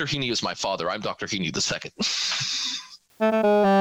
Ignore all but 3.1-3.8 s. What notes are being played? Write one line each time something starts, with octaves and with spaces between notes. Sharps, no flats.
A3
A3
G#3
G3